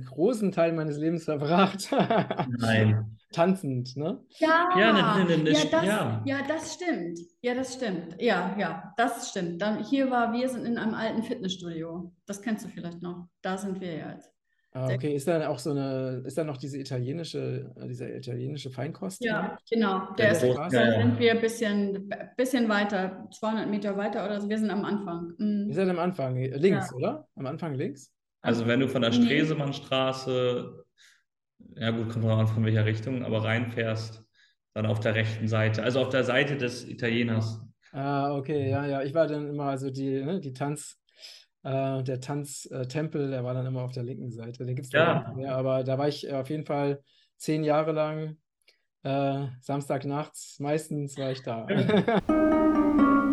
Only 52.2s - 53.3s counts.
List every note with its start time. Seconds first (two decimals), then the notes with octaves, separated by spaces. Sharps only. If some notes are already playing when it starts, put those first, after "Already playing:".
52.29 D#4
52.52 D#4
52.75 D4
52.98 C#4